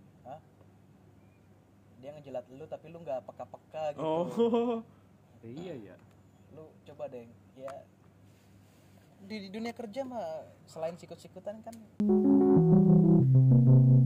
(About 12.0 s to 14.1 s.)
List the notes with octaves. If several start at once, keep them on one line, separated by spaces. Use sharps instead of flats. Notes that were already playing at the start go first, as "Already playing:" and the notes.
Already playing: G#3
F#4
C#4
F#4
E3
G3
E3
E4
C3
C3
A#3
C3